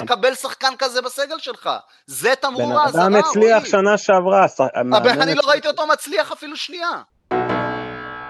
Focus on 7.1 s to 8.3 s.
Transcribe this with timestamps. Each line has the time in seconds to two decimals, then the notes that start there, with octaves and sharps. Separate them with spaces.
7.31 B1 F#4
7.49 B1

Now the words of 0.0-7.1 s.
שאתה תקבל שחקן כזה בסגל שלך. זה תמרור האזהרה, בן אדם הצליח שנה שעברה. אבל אני לא ראיתי אותו מצליח אפילו שנייה.